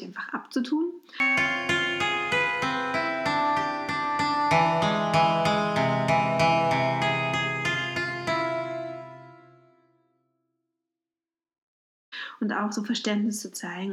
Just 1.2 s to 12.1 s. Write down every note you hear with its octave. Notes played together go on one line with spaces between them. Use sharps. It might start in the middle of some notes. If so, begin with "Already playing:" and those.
Already playing: C4 C#5
F4
F4
G#4
B4
C4
E4
D4
G4
D4
D4
E3
G#3
E3
G#3
C3
E3
E3
C3
G#4
G#4
F4
F4
E4